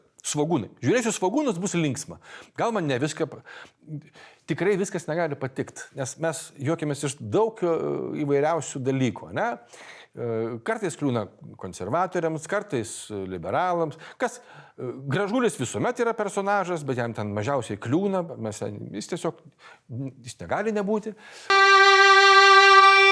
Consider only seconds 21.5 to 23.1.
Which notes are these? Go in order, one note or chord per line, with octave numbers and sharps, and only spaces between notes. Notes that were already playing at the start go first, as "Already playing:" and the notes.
Already playing: G4
G4